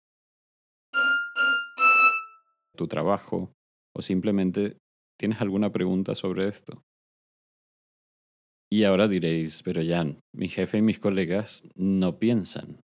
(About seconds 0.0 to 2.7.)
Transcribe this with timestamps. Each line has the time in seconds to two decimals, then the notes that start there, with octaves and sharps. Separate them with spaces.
0.94 F6
1.37 F6
1.79 E6